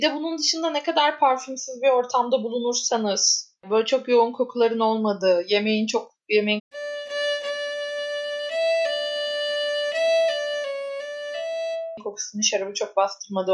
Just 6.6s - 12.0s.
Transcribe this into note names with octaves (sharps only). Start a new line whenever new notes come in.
D5
D5
D5
E5
D5
E5
D5
C#5
D5
E5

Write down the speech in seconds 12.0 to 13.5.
kokusunu şarabı çok bastırmadığı